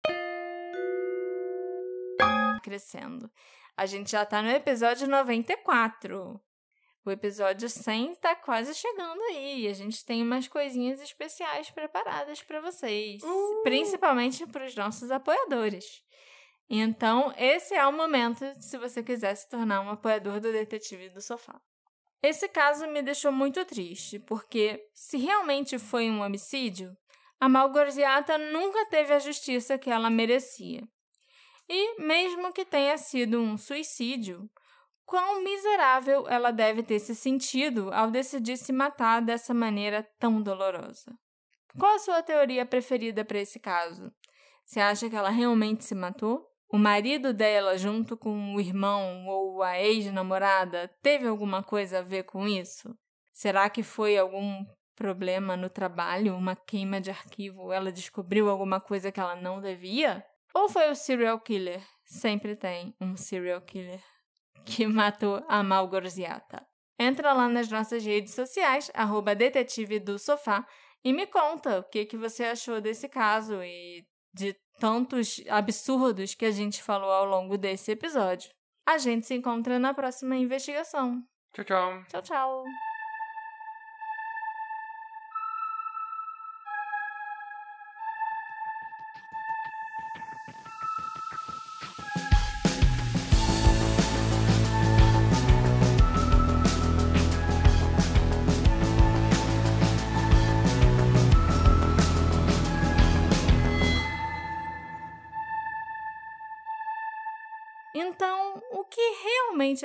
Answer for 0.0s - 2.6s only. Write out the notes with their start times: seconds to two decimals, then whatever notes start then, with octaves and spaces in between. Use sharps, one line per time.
0.05 F4 D#5
0.73 F#4 B4
2.20 A3 C5 C#5 G5 G#5 D#6 G#6